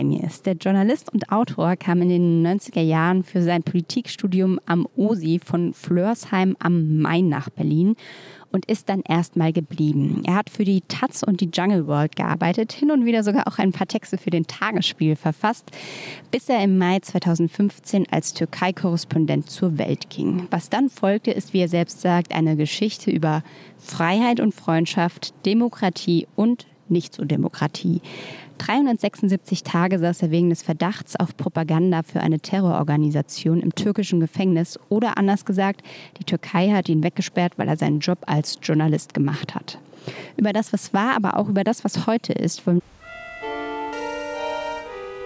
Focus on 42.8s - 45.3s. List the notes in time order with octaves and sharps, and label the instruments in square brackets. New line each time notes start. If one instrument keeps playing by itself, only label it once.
[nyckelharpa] E5 F5
[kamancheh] D4 F4 [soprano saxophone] A4
[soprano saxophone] D4 [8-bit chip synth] A#4 [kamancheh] B4
[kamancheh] D#5 A#5 [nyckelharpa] G5
[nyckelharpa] G4 G#4 [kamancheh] B4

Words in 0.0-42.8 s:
mir ist. Der Journalist und Autor kam in den 90er Jahren für sein Politikstudium am OSI von Flörsheim am Main nach Berlin und ist dann erstmal geblieben. Er hat für die Taz und die Jungle World gearbeitet, hin und wieder sogar auch ein paar Texte für den Tagesspiel verfasst, bis er im Mai 2015 als Türkei-Korrespondent zur Welt ging. Was dann folgte, ist, wie er selbst sagt, eine Geschichte über Freiheit und Freundschaft, Demokratie und nicht so Demokratie. 376 Tage saß er wegen des Verdachts auf Propaganda für eine Terrororganisation im türkischen Gefängnis oder anders gesagt, die Türkei hat ihn weggesperrt, weil er seinen Job als Journalist gemacht hat. Über das, was war, aber auch über das, was heute ist, wollen